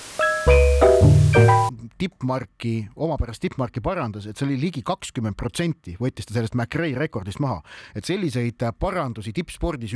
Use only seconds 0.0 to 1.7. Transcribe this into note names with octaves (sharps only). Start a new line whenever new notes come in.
D#5 E6 G#6
C#2 B4 D#5 D7 D#7
F#4 G4 B4 D#5 E5
F2 A2 D3
A2 F#4 A#4 D5 G6 D7
G5 B5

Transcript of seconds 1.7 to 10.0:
tippmarki, omapärast tippmarki parandas, et see oli ligi kakskümmend protsenti, võttis ta sellest McRae rekordist maha. et selliseid parandusi tippspordis